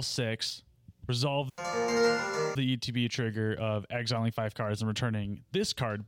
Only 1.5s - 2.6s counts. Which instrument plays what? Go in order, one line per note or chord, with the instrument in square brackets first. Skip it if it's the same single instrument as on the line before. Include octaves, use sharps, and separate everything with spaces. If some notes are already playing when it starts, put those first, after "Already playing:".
[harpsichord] F3
D5
A#2
A#3 C5
A#4
D4 C5
G3
D#3 D5